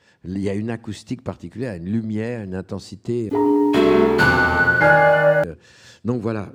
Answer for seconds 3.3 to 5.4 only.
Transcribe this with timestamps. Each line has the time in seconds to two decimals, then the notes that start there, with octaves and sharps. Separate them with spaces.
3.31 D4 G#4 A#5
3.74 C2 A3 F#4
4.19 E1 F2 A5 D6 F#6
4.81 D#3 D5 G#5 F6 G#6 C7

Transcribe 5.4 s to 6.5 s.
Euh. donc voilà.